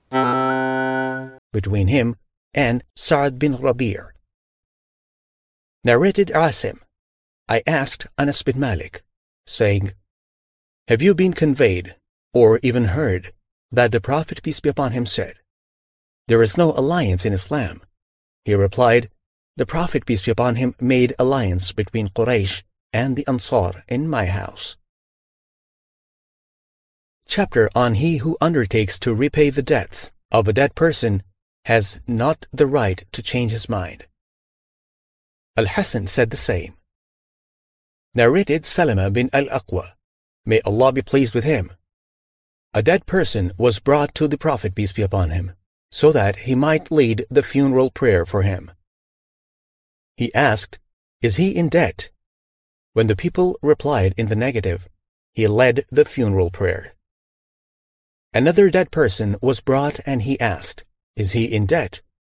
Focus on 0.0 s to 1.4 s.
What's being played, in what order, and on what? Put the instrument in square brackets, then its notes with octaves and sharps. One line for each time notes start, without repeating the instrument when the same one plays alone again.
[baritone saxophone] C3 [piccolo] E6
[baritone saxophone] B2
C3
[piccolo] F#6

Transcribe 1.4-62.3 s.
between him and Sa'd bin Rabi'. Narrated Asim, I asked Anas bin Malik, saying, Have you been conveyed, or even heard, that the Prophet, peace be upon him, said, There is no alliance in Islam? He replied, The Prophet, peace be upon him, made alliance between Quraysh and the Ansar in my house. Chapter on He who undertakes to repay the debts of a dead person has not the right to change his mind. Al Hassan said the same. Narrated Salama bin Al Aqwa, may Allah be pleased with him. A dead person was brought to the Prophet, peace be upon him, so that he might lead the funeral prayer for him. He asked, Is he in debt? When the people replied in the negative, he led the funeral prayer. Another dead person was brought and he asked, Is he in debt?